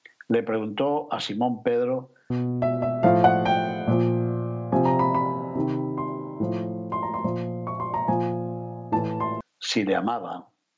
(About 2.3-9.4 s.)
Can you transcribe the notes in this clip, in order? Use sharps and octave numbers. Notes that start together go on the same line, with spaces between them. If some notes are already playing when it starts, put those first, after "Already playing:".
Already playing: B2
E5
E5
A2 F3 F5
F#5
G5
A#2 F3
C3 F3 G#5
A#5
B5
B5
C3 D#3
C6
A2 F3
C6
A#5
C6
A#2 F3
C#6
C6
A#5
A#2 F3 G#5
A2 E3 A5
C6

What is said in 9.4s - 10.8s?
si le amaba